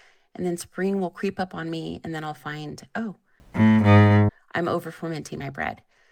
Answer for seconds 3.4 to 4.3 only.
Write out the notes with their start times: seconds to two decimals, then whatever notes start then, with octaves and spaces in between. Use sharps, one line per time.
3.55 A2
3.83 G#2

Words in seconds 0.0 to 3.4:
And then spring will creep up on me, and then I'll find, oh,